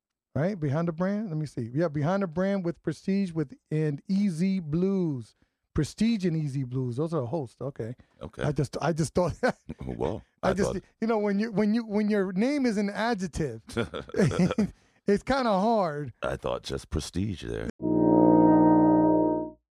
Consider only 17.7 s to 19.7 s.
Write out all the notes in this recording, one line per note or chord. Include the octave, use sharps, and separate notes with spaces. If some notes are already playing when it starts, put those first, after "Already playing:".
A#1 D#4